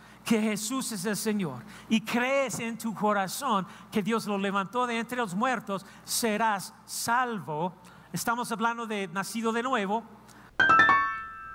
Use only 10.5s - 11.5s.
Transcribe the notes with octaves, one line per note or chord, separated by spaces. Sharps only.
G6
E6
A6
C#6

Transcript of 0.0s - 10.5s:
que Jesús es el Señor y crees en tu corazón que Dios lo levantó de entre los muertos, serás salvo. Estamos hablando de nacido de nuevo,